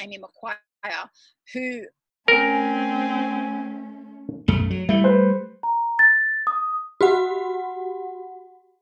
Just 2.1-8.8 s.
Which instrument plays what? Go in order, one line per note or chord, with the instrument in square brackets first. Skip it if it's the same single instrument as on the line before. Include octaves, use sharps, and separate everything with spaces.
[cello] A3 C#4 [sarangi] C4 [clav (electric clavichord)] A#4 [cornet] G#5
[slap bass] B1 F#2 A3
F#3
[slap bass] G3 A3 [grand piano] E4
[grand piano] B4 C5
[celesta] A#5
A6
D#6
[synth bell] F#4 G4 F#5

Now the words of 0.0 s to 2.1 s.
Amy McQuire, who